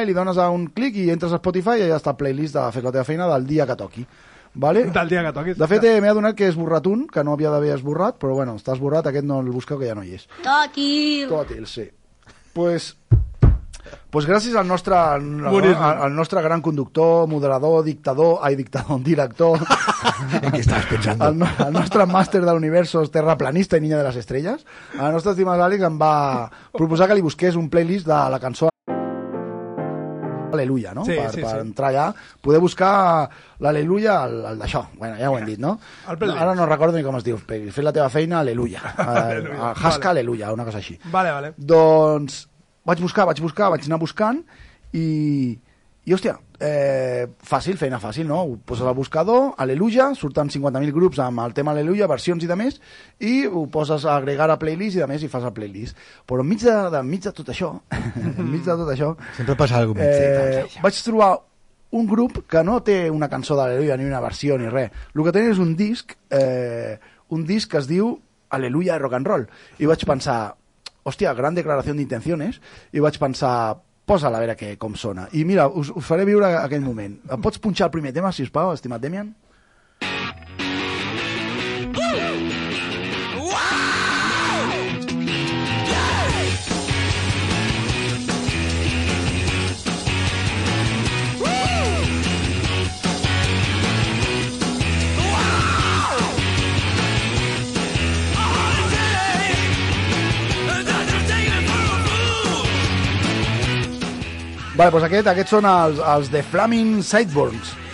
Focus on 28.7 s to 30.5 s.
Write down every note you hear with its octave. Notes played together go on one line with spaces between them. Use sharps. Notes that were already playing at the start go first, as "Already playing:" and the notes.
A2 F3 C4 D#4 G4
A#2 F3 A3
D#3 A3 C4 F4 C5
C3 D#3 A3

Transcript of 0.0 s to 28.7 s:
i li dones a un clic i entres a Spotify i allà està el playlist de Fes la teva feina del dia que toqui. Vale? Del dia que toquis. De fet, eh, m'he adonat que he esborrat un, que no havia d'haver esborrat, però bueno, està esborrat, aquest no el busqueu, que ja no hi és. Tòtil. Tòtil, sí. Pues, pues gràcies al nostre, al, al, al nostre gran conductor, moderador, dictador, ai, dictador, director, En què estaves pensant? el, el nostre màster de l'universos terraplanista i niña de les estrelles, el nostre estimat Àlex em va proposar que li busqués un playlist de la cançó